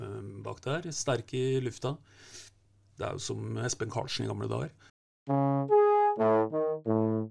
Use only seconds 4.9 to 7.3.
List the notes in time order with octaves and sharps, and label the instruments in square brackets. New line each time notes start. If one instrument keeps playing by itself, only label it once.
[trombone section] C#3
G#4
A2
D#3
A2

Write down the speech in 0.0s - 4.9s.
bak der. Sterk i lufta. Det er jo som Espen Karlsen i gamle dager.